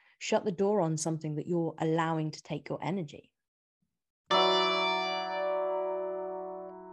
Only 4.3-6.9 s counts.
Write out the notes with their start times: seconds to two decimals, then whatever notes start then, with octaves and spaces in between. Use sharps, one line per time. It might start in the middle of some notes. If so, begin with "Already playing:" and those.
4.31 F#3 E4 D5